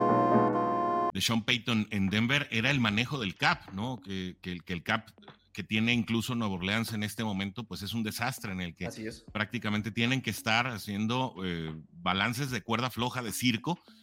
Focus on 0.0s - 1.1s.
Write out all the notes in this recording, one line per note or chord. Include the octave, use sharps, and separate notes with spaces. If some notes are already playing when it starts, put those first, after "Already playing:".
Already playing: B2 G#3 D#4 F4
B1
B2 G#3 D#4
F4